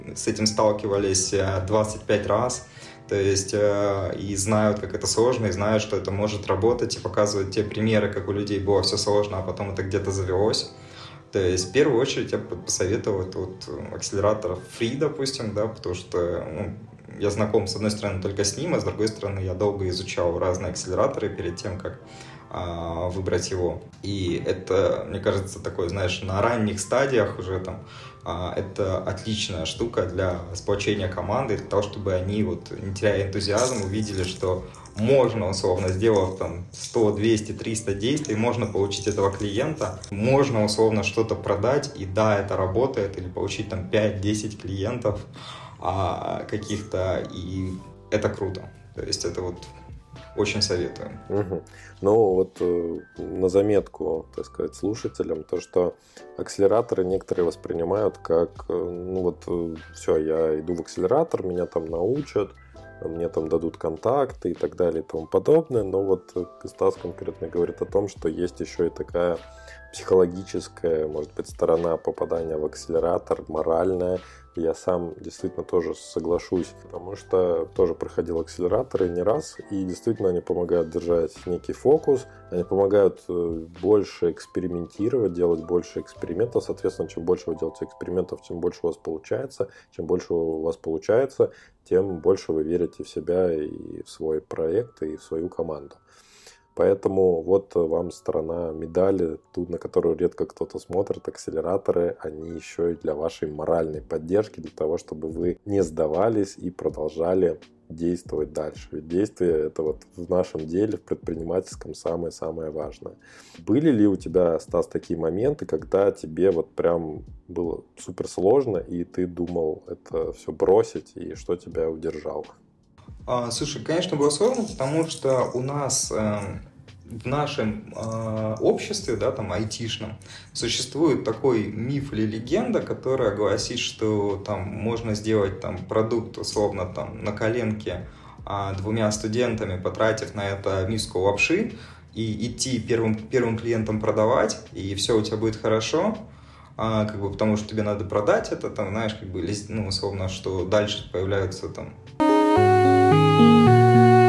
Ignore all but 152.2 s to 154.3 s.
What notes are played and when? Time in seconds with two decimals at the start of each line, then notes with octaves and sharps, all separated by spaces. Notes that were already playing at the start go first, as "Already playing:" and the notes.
Already playing: C#4 D#4 C#5
152.29 G#4
152.56 G#2 F#4
152.85 C#4
153.11 D#3 G#4
153.39 A#3
153.66 A#2 F#4
153.95 A#2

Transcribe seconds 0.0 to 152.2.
с этим сталкивались 25 э, раз то есть э, и знают, как это сложно, и знают, что это может работать, и показывают те примеры, как у людей было все сложно, а потом это где-то завелось. То есть в первую очередь я посоветовал вот акселератор Free, допустим, да, потому что ну, я знаком, с одной стороны, только с ним, а с другой стороны, я долго изучал разные акселераторы перед тем, как а, выбрать его. И это, мне кажется, такой, знаешь, на ранних стадиях уже там это отличная штука для сплочения команды, для того, чтобы они, вот, не теряя энтузиазм, увидели, что можно, условно, сделав там 100, 200, 300 действий, можно получить этого клиента, можно, условно, что-то продать, и да, это работает, или получить там 5-10 клиентов а, каких-то, и это круто. То есть это вот очень советую. Угу. Ну, вот э, на заметку, так сказать, слушателям, то, что акселераторы некоторые воспринимают как, э, ну вот, э, все, я иду в акселератор, меня там научат, мне там дадут контакты и так далее и тому подобное. Но вот Стас конкретно говорит о том, что есть еще и такая психологическая, может быть, сторона попадания в акселератор, моральная, я сам действительно тоже соглашусь, потому что тоже проходил акселераторы не раз, и действительно они помогают держать некий фокус, они помогают э, больше экспериментировать, делать больше экспериментов, соответственно, чем больше вы делаете экспериментов, тем больше у вас получается, чем больше у вас получается, тем больше вы верите в себя и в свой проект, и в свою команду. Поэтому вот вам сторона медали, ту, на которую редко кто-то смотрит, акселераторы, они еще и для вашей моральной поддержки, для того, чтобы вы не сдавались и продолжали действовать дальше. Ведь действие это вот в нашем деле, в предпринимательском самое-самое важное. Были ли у тебя, Стас, такие моменты, когда тебе вот прям было супер сложно, и ты думал это все бросить, и что тебя удержало? А, слушай, конечно, было сложно, потому что у нас э, в нашем э, обществе, да, там, айтишном, существует такой миф или легенда, которая гласит, что там можно сделать там продукт, условно, там, на коленке э, двумя студентами, потратив на это миску лапши, и идти первым, первым клиентам продавать, и все у тебя будет хорошо, а, как бы, потому что тебе надо продать это, там, знаешь, как бы, ну, условно, что дальше появляются там